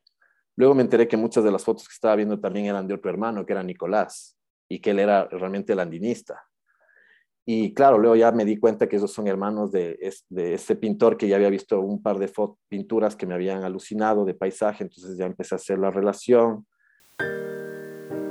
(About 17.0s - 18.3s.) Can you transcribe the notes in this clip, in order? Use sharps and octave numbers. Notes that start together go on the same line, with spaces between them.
D#3 G3 A#3 D#4 G6 A6
D#3 G3 A#3 D#4